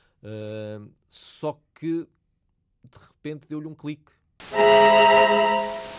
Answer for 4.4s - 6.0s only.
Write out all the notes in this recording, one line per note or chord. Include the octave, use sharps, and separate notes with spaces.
G#3 G#4 C5 E5 A#5 B5